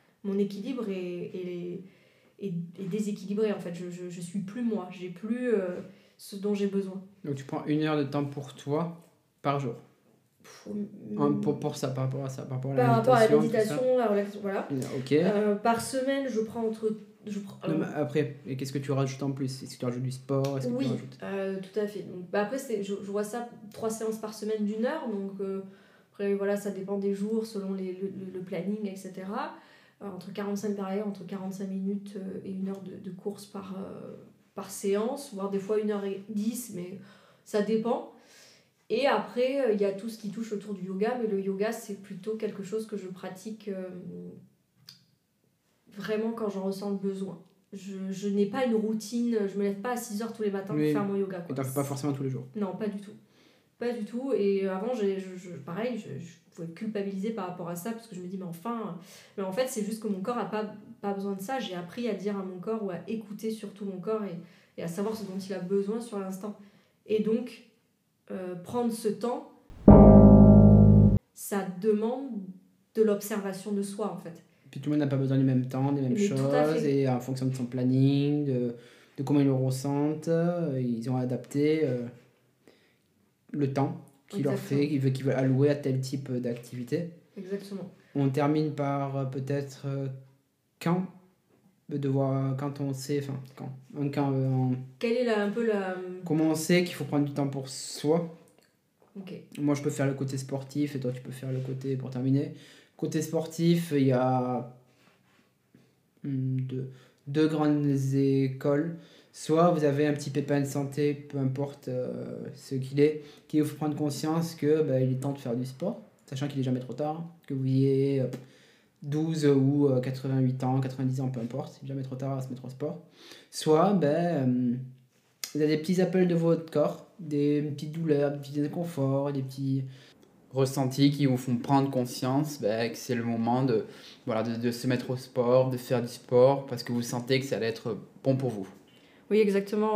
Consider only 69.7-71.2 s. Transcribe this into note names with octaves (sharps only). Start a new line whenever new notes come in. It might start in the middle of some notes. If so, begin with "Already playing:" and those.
G#1 G3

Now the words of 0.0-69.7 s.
mon équilibre est, est, est, est déséquilibrée en fait. Je, je, je suis plus moi, j'ai plus euh, ce dont j'ai besoin. Donc tu prends une heure de temps pour toi par jour. Un- mm, pour, pour ça, par rapport à ça, par rapport à la par rapport à la méditation, tout ça. méditation, la relaxation, voilà. Ok. Euh, par semaine, je prends entre. Je prends, Non, mais après, et qu'est-ce que tu rajoutes en plus? Est-ce que tu rajoutes du sport? Est-ce que Oui, tu rajoutes... euh, tout à fait. Donc, bah après, c'est, je, je vois ça trois séances par semaine d'une heure. Donc, euh, après, voilà, ça dépend des jours, selon les, le, planning, etc. Euh, entre 45 pareil, entre 45 minutes euh, et une heure de, de course par, euh, par séance, voire des fois une heure et 10, mais ça dépend. Et après, euh, il y a tout ce qui touche autour du yoga, mais le yoga, c'est plutôt quelque chose que je pratique euh, vraiment quand j'en ressens le besoin. Je, je n'ai pas une routine, je me lève pas à 6 heures tous les matins pour faire mon yoga. Et Quoi. t'en fais pas forcément tous les jours. Non, pas du tout. Pas du tout. Et avant, je, je- pareil, je, je pouvais culpabiliser par rapport à ça parce que je me dis, mais enfin. Mais en fait, c'est juste que mon corps a pas, pas besoin de ça. J'ai appris à dire à mon corps ou à écouter surtout mon corps et, et à savoir ce dont il a besoin sur l'instant. Et donc, euh, prendre ce temps,